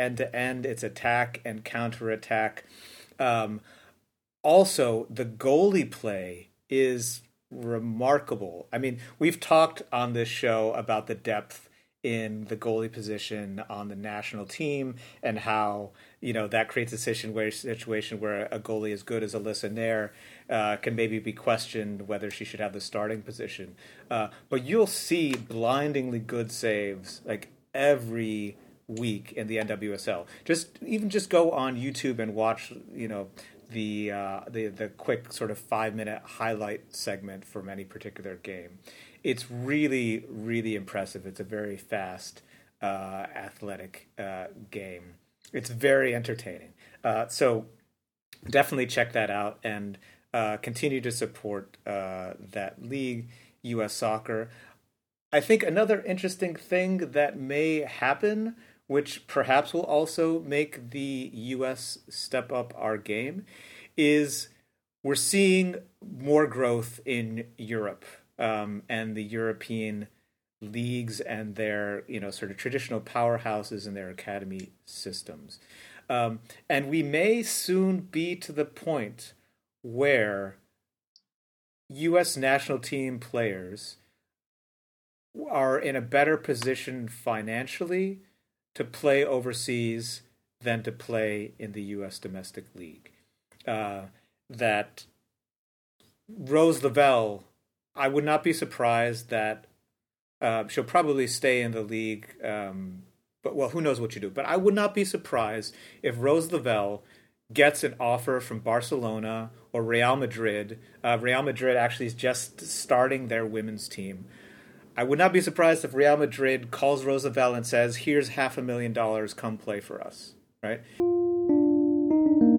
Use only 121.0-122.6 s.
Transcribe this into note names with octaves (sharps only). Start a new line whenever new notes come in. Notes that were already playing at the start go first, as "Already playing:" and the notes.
Already playing: F4
D4
D#4
D4
A#3